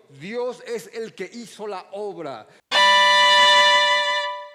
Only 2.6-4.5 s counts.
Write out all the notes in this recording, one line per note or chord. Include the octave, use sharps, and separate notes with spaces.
D5 B5